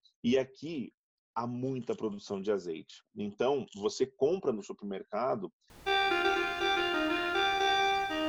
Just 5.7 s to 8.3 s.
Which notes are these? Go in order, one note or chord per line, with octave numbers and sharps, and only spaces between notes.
G4
F4
G4
F4
G4
F4
D#4
F4
G4
G4
D#4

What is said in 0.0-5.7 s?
E aqui há muita produção de azeite. Então, você compra no supermercado